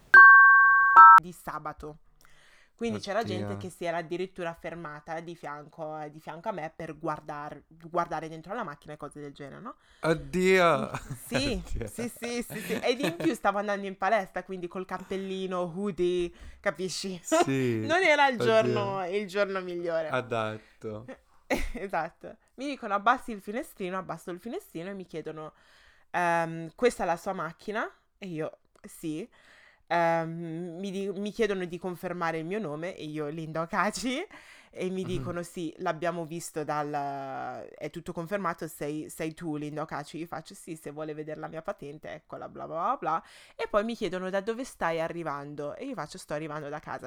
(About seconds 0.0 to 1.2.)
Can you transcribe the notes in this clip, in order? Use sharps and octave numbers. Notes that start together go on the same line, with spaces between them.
C#6 G6
A#5 E6 G6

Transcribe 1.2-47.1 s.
di sabato. Quindi c'era Oddio. gente che si era addirittura fermata di fianco, di fianco a me per guardar- guardare dentro la macchina e cose del genere, no? Oddio. Sì, Oddio. sì, sì, sì, sì. Ed in più stavo andando in palestra, quindi col cappellino, hoodie, capisci? Sì. Non era il giorno, il giorno migliore. Adatto. Esatto. Mi dicono abbassi il finestrino, abbasso il finestrino e mi chiedono, ehm, questa è la sua macchina? E io, sì. Ehm, mi, di- mi chiedono di confermare il mio nome e io, Linda Okaci, e mi Mhm. dicono sì, l'abbiamo visto dal... è tutto confermato, sei, sei tu Linda Okaci? Io faccio sì, se vuole vedere la mia patente, eccola, bla bla bla bla. E poi mi chiedono da dove stai arrivando e io faccio sto arrivando da casa,